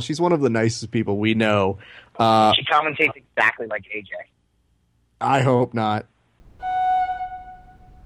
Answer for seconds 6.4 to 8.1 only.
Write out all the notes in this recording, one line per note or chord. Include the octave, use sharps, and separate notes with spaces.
F#5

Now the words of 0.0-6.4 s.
She's one of the nicest people we know. Uh, she commentates exactly like AJ. I hope not